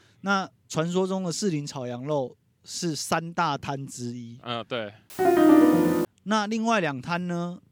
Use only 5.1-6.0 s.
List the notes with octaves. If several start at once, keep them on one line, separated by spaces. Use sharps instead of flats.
F#4
F4
D#4
D4
B3
F3
F3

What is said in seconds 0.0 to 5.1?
那传说中的士林炒羊肉。是三大摊之一，嗯，对。